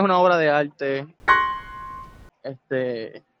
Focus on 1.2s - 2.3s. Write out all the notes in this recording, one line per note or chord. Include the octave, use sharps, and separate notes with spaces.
C6 C#6 F#6 G#6 A#6 C#7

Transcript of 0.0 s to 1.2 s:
una obra de arte.